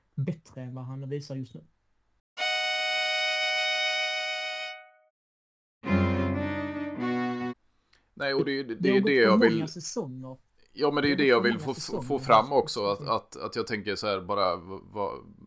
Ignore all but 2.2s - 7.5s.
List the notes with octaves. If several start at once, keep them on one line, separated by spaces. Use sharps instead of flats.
D#5 F#5
F#2 C#3 G3 C4 F4
D4 D#4
B2 F#4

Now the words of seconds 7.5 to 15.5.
Nej, och det, det, det är det jag vill... Säsonger. Ja, men det är det jag vill få, få fram också. Att, att, att jag tänker så här bara, vad,